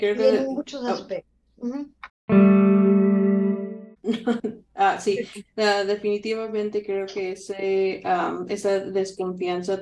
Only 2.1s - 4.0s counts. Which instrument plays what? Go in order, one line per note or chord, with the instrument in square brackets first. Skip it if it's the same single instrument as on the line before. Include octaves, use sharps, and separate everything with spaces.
[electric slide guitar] G3 A3